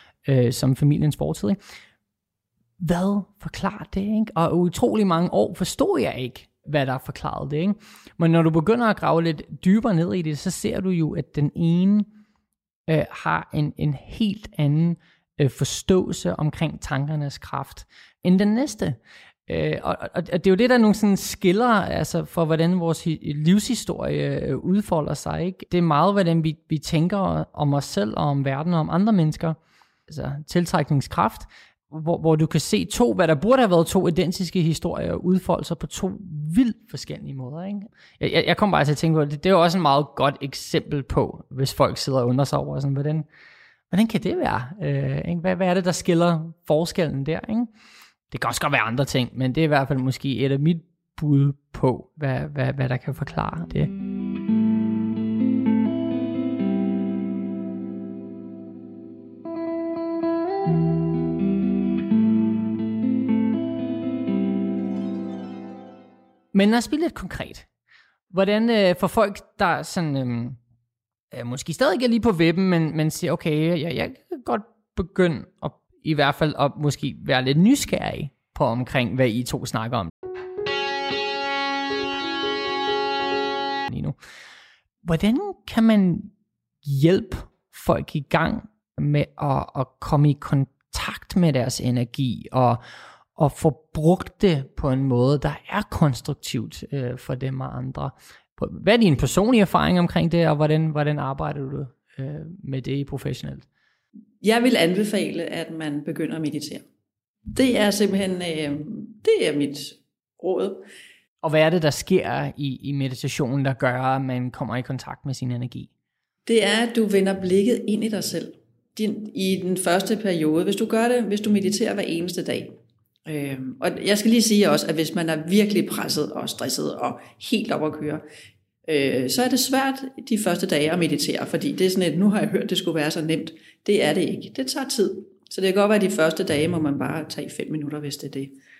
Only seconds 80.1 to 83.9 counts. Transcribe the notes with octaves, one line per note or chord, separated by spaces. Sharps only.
F#4
G#4
C#4 F#4
C#4 G#4
G#4
F#4
E4
G#4
F#4
G#4
F#4
G#4